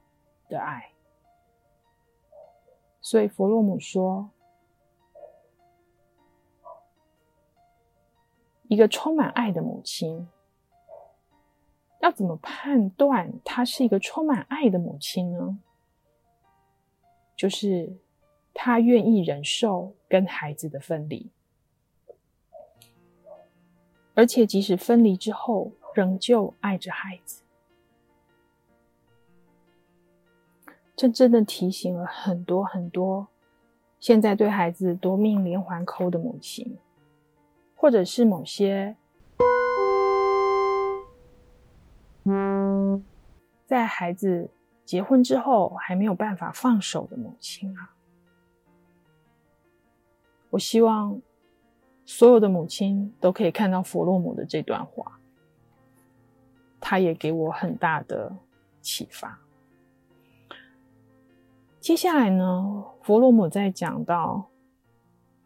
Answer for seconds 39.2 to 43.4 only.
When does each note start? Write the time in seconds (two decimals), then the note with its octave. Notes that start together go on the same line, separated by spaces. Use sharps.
39.40 B4 C6
39.79 G4
42.26 G3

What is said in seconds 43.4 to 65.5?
在孩子结婚之后还没有办法放手的母亲啊！我希望所有的母亲都可以看到弗洛姆的这段话，他也给我很大的启发。接下来呢，弗洛姆在讲到。